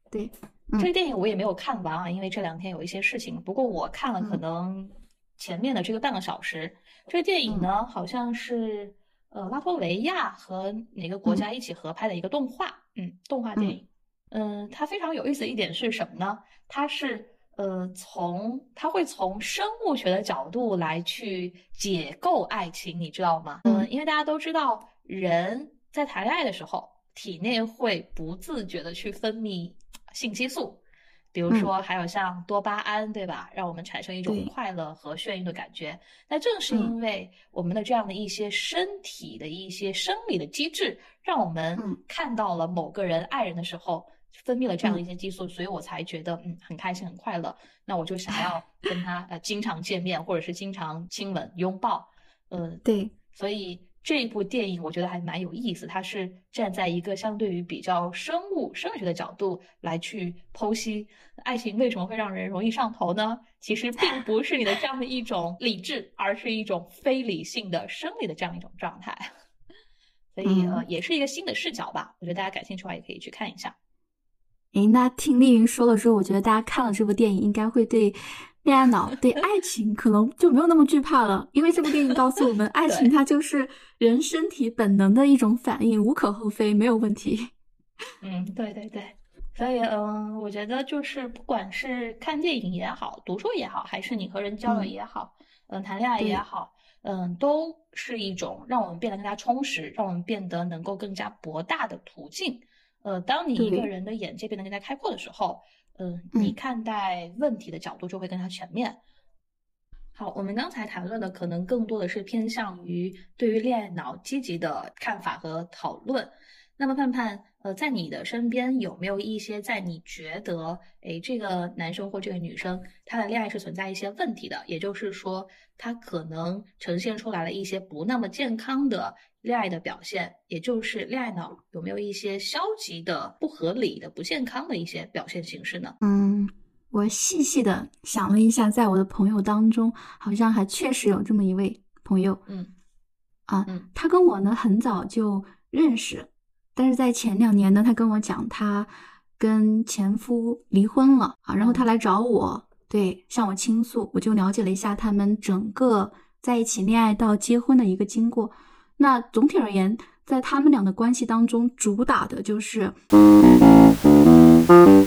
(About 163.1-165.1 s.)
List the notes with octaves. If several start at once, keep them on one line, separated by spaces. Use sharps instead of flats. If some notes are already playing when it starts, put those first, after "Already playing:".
G#2
B1
A1
D2
E2
F3
G2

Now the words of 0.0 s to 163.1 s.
对，嗯这个电影我也没有看完啊，因为这两天有一些事情。不过我看了可嗯能前面的这个半个小时。这个电影呢，好像是呃拉脱维亚和哪个国家一起合拍的一个动画，嗯，动画电影。嗯、它非常有意思的一点是什么呢？它是呃从它会从生物学的角度来去解构爱情，你知道吗？嗯嗯，因为大家都知道，人在谈恋爱的时候，体内会不自觉的去分泌性激素，比如嗯说还有像多巴胺，对吧？让我们产生一种快乐和眩晕的感觉。那正是嗯因为我们的这样的一些身体的一些生理的机制，让我们嗯看到了某个人爱人的时候。分泌了这样的嗯一些激素，所以我才觉得嗯很开心很快乐。那我就想要 跟他呃经常见面，或者是经常亲吻拥抱，嗯、对，所以这一部电影我觉得还蛮有意思，它是站在一个相对于比较生物生理学的角度来去剖析爱情为什么会让人容易上头呢？其实并不是你的这样的一种理智，而是一种非理性的生理的这样一种状态。所以呃，也是一个新的视角吧。我觉得大家感兴趣的话，也可以去看一下。诶，那听丽云说了之后，我觉得大家看了这部电影，应该会对恋爱脑、对爱情可能就没有那么惧怕了，因为这部电影告诉我们，爱情它就是人身体本能的一种反应，无可厚非，没有问题。嗯，对对对，所以嗯，我觉得就是不管是看电影也好，读书也好，还是你和人交流嗯也好，嗯，谈恋爱也好，嗯，都是一种让我们变得更加充实，让我们变得能够更加博大的途径。呃，当你一个人的眼界变得更加开阔的时候，嗯，你嗯看待问题的角度就会更加全面。好，我们刚才谈论的可能更多的是偏向于对于恋爱脑积极的看法和讨论。那么盼盼，呃，在你的身边有没有一些在你觉得，诶，这个男生或这个女生他的恋爱是存在一些问题的，也就是说，他可能呈现出来了一些不那么健康的恋爱的表现，也就是恋爱脑有没有一些消极的、不合理的、不健康的一些表现形式呢？嗯，我细细的想了一下，在我的朋友当中，好像还确实有这么一位朋友。嗯啊，嗯他跟我呢很早就认识，但是在前两年呢，他跟我讲他跟前夫离婚了啊，然后他来找我，对，向我倾诉，我就了解了一下他们整个在一起恋爱到结婚的一个经过。那总体而言，在他们俩的关系当中，主打的就是